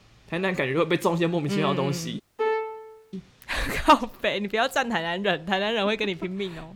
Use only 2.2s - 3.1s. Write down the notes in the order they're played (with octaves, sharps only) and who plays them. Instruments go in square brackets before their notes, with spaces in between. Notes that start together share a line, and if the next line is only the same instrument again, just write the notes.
[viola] A4